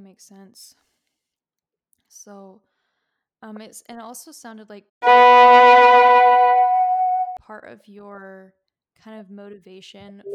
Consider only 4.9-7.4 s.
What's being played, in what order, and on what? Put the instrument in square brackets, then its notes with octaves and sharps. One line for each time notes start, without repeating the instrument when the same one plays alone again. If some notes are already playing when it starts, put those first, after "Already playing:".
[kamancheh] B4 [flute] F#5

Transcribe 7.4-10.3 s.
part of your kind of motivation